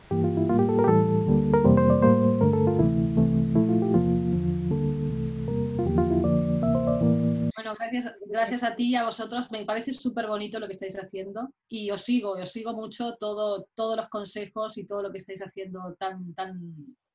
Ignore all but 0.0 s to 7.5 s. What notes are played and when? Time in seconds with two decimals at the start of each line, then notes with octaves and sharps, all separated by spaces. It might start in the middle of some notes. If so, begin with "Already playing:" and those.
0.11 G2 E3 A#3 G4
0.24 F4
0.37 E4
0.49 A2 G3 A#3 F4
0.59 G4
0.69 A4
0.79 A#4
0.84 G4
0.87 A2 E3 G3 A4
1.26 D2 D3 G3 A#3
1.54 A#4
1.65 F2 C3 E3 G3 A#3 C5
1.77 C5
1.90 D5
2.02 A2 G3 A#3 C5
2.41 G2 D3 A3 A#4
2.53 A4
2.67 F4
2.79 D2 C3 E3 A3 E4
3.17 C2 C3 E3 A3
3.56 A#2 F3 A3 E4
3.69 F4
3.82 G4
3.94 E2 C3 F3 A#3 F4
4.33 E2 D3 F3
4.71 D2 D3 G3 A#3 A4
5.09 C2 C3 E3 A3
5.47 E2 C3 G3 A#3 A#4
5.79 F4
5.86 E2 D3 F3 A#3 G4
5.98 F4
6.11 E4
6.24 F2 D3 F3 A#3 D5
6.62 D2 C3 E3 A#3 E5
6.75 C5
6.87 D5
7.01 A2 E3 A#3